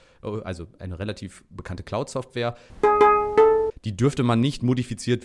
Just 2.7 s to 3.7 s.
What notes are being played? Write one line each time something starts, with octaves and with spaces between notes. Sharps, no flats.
G#4
G#4
A4